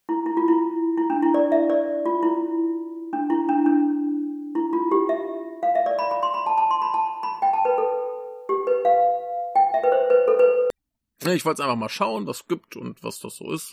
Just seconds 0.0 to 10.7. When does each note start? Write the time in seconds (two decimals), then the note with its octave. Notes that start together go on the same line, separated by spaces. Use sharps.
0.09 E4
0.26 E4
0.37 F4
0.48 E4
0.98 E4
1.10 D4
1.23 E4
1.34 D5
1.52 E5
1.70 D5
2.06 F4
2.23 E4
3.13 D4
3.30 E4
3.49 D4
3.66 D4
4.55 E4
4.73 F4
4.92 G4
5.09 E5
5.63 F5
5.75 E5
5.86 D5
5.99 B5
6.11 B5
6.23 C6
6.34 B5
6.46 A5
6.58 A5
6.71 C6
6.82 B5
6.94 A5
7.23 B5
7.42 G5
7.53 A5
7.65 B4
7.78 A4
8.49 G4
8.67 B4
8.85 F5
9.56 G5
9.74 E5
9.84 B4
9.92 C5
10.10 B4
10.28 A4
10.39 B4